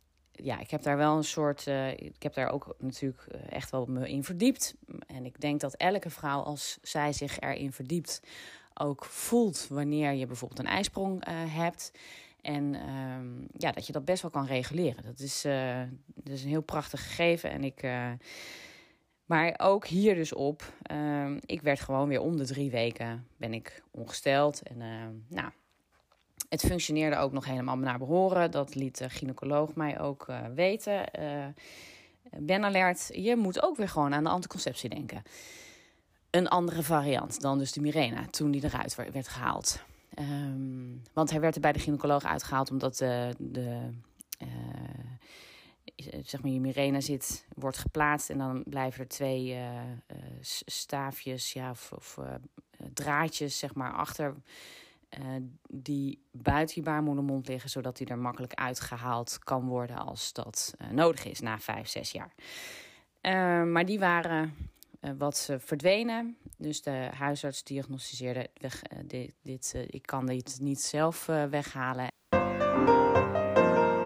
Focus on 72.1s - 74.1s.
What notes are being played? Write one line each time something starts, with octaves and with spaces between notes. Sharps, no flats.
G1 C5
D5
F2 C3 G3 D4
A#4
G2 C5
D#5
F3 A#3 D#4 C5
A#4